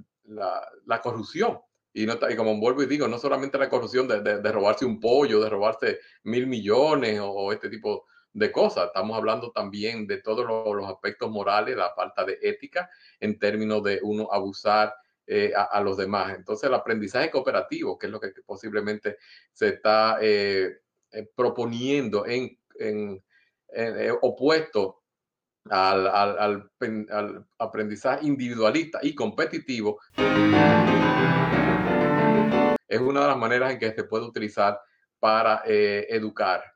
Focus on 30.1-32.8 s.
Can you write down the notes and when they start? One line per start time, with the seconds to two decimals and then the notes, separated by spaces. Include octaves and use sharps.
30.18 D#3 G#3 C4 D#4
30.35 G#2
30.53 E3 A3 D4 F#4
30.69 F3
30.85 G#3 C4 D#4 G4
31.02 C#2
31.18 C3 E3 G3
31.35 C2
31.51 A#2 F#3 A#3 D#4
31.68 F#3
31.85 B3 D4 F4 A4
32.01 D3
32.18 F3 A3 D4
32.34 G#3
32.51 B3 D4 F#4 A4